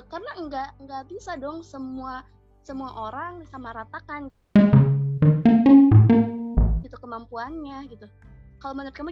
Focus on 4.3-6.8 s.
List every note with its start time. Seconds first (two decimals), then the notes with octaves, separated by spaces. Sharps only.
4.56 G#3
4.73 C#3
5.22 D#3
5.45 A#3
5.66 C#4
5.91 A2
6.09 A#3
6.57 A1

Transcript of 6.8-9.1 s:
gitu kemampuannya gitu. Kalau menurut kamu